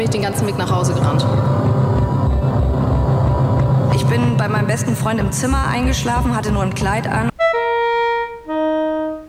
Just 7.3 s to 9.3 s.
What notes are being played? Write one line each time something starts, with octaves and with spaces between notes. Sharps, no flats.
E5
A#4
D#4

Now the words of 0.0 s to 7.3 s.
bin ich den ganzen Weg nach Hause gerannt. Ich bin bei meinem besten Freund im Zimmer eingeschlafen, hatte nur ein Kleid an